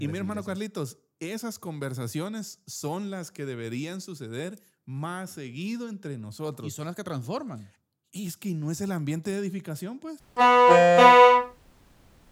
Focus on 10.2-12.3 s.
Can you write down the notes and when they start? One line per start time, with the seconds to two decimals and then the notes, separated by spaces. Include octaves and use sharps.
10.38 B3
10.68 F3
10.98 B3